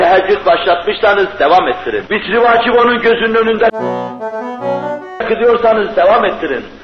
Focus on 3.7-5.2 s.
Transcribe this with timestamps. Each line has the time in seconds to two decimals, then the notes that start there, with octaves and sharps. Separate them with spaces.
3.72 A3
3.79 B2 F#3 B3
4.19 A3
4.31 A3
4.40 B3
4.60 B2 F#3 C#4
4.80 D4
5.01 F#4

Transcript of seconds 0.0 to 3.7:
teheccüd başlatmışsanız devam ettirin. Bitri vacip onun gözünün önünde